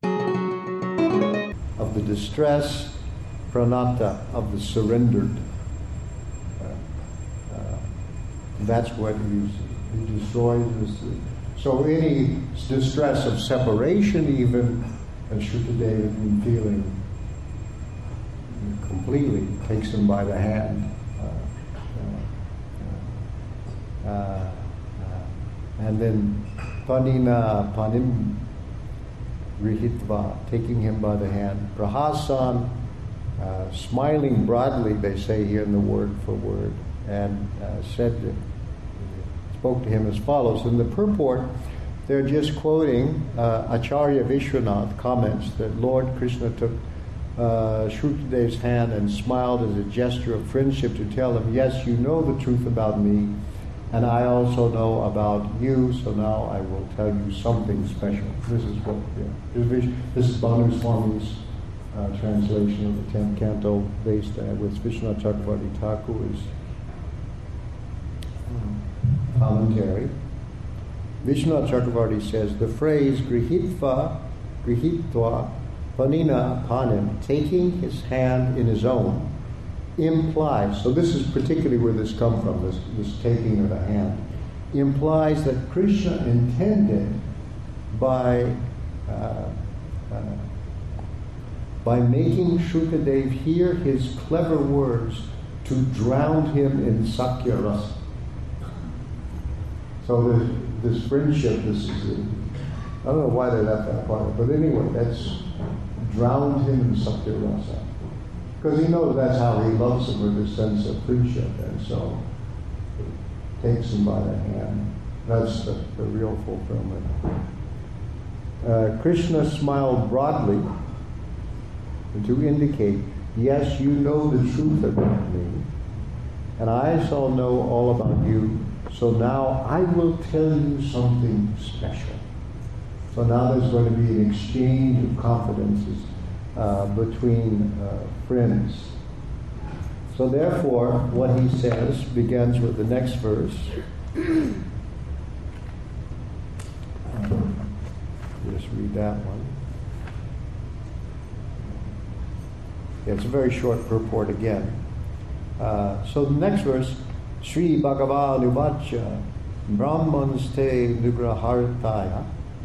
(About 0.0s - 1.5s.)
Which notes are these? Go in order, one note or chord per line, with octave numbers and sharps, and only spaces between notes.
F#3 G#4
F#3
F#4
F#3
F#3
F#3
F#3
F#2 E4
G#3 F#4
C#5
D#5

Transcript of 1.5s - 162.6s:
of the distress, Pranata of the surrendered. Uh, uh, that's what he, he destroys. So any distress of separation, even, as Shukadev been feeling completely, takes him by the hand. Uh, uh, uh, and then Panina Panim Rihitva, taking him by the hand. Prahasan, uh, smiling broadly, they say here in the word for word, and uh, said spoke to him as follows. In the purport, they're just quoting uh, Acharya Vishwanath comments that Lord Krishna took uh, Shrutadev's hand and smiled as a gesture of friendship to tell him, Yes, you know the truth about me, and I also know about you, so now I will tell you something special. This is what, yeah. This is Bhanu Swami's uh, translation of the 10th canto based uh, with Vishwanath Chakravarti Thakur's commentary, Vishnu Chakravarti says the phrase grihitva, grihitva, panina panim, taking his hand in his own, implies, so this is particularly where this comes from, this, this taking of the hand, implies that Krishna intended by uh, by making Shukadev hear his clever words to drown him in Sakhya Rasa. So this, this friendship, this is, I don't know why they left that part, but anyway, that's drowned him in Sakhya Rasa. Because he knows that's how he loves him with a sense of friendship, and so takes him by the hand That's the, the real fulfillment. Uh, Krishna smiled broadly to indicate, yes, you know the truth about me, and I shall know all about you. So now I will tell you something special. So now there's going to be an exchange of confidences uh, between uh, friends. So therefore, what he says begins with the next verse. just read that one. Yeah, it's a very short purport again. Uh, so the next verse, Sri Bhagavan Uvacha Brahmanste Nugrahartaya